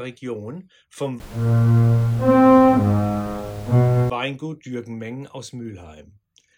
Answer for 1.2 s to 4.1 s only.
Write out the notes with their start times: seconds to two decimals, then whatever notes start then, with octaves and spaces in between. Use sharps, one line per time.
1.32 A#2
2.23 C4
2.80 G#2
3.68 B2